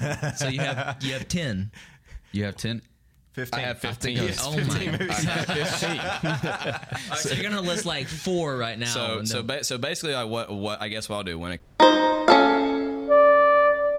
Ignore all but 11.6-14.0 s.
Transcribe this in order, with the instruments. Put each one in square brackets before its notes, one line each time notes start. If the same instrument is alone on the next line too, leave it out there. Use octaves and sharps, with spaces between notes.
[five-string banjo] D#4 C5
C#4 A4 F5
[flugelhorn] D5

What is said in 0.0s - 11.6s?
So you have you have ten. You have ten. Fifteen. I have fifteen. I think Oh my! I have fifteen. So you're gonna list like four right now. So so ba- so basically, I, what what I guess what I'll do when it